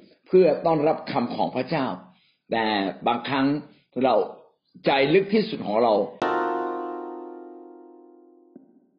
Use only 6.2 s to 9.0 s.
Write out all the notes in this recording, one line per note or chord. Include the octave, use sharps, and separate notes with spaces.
C4 D#4 F4 F#4 A4 A#4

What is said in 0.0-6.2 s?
เพื่อต้อนรับคำของพระเจ้าแต่บางครั้งเราใจลึกที่สุดของเรา